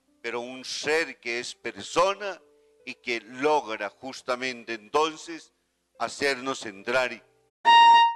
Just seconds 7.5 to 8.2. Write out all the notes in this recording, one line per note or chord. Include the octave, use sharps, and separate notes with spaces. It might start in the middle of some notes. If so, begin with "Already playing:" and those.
A#5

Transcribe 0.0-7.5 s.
pero un ser que es persona y que logra justamente entonces hacernos entrar